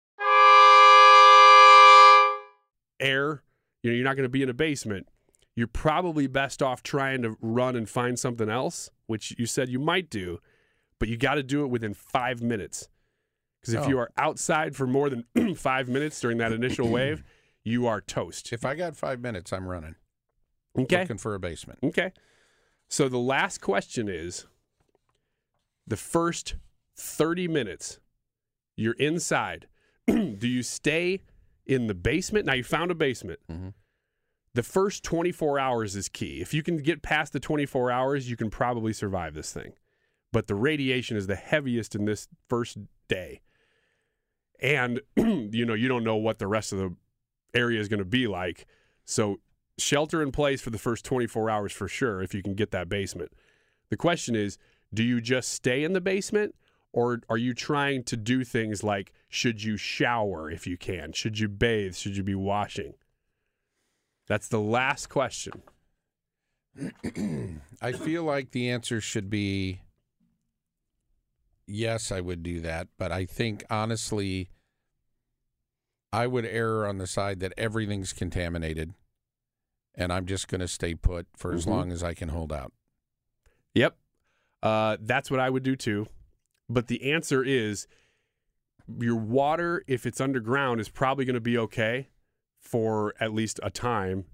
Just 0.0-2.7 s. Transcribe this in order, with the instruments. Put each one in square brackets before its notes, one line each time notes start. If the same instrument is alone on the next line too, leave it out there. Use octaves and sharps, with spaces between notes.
[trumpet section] G#4 C5 B5 D6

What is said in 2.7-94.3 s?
air, you know, you're not going to be in a basement. You're probably best off trying to run and find something else, which you said you might do, but you got to do it within five minutes. Because if Oh. you are outside for more than five minutes during that initial wave, you are toast. If I got five minutes, I'm running. Okay. Looking for a basement. Okay. So the last question is the first 30 minutes, you're inside. Do you stay in the basement? Now you found a basement. Mm-hmm. The first 24 hours is key. If you can get past the 24 hours, you can probably survive this thing. But the radiation is the heaviest in this first day. And you know, you don't know what the rest of the area is going to be like. So shelter in place for the first 24 hours for sure if you can get that basement. The question is, do you just stay in the basement or are you trying to do things like should you shower if you can? Should you bathe? Should you be washing? That's the last question. I feel like the answer should be yes, I would do that. But I think honestly, I would err on the side that everything's contaminated and I'm just going to stay put for as Mhm. long as I can hold out. Yep. Uh, that's what I would do too. But the answer is your water, if it's underground, is probably going to be okay for at least a time.